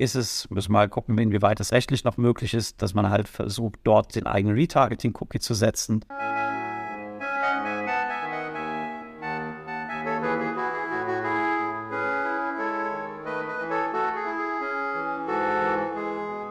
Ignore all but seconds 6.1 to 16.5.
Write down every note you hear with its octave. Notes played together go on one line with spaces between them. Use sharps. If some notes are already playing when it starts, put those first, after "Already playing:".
Already playing: C#4
A2 E5 G#5
E5 G#5
F#3
G#2
C#4 E5 G#5
D#5 F#5
G#2
E5 G#5
B3 F#5 A5
E5 G#5
D#3
D#5 F#5
D#2 E5 G#5
D#3
D#2 F#5 A5
D#2
F#5 A5
D#2 E5 G#5
A4 C#5
E3 G#4 B4
G#4
E4 F#4
G#4
A2 F#4
F#4
E4 G#4
A2
C#4 G#4 B4
E4
G#3 A4 C#5
D#3
A3 B4 D#5
B4 D#5
E3
A4 C#5
A3 F#4 A4
G#4
E4
G#4
C#4
E3
G#2 F#4 A4
E3
G#3 G#4
B2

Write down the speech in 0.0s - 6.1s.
Ist es, müssen wir mal gucken, inwieweit es rechtlich noch möglich ist, dass man halt versucht, dort den eigenen Retargeting-Cookie zu setzen.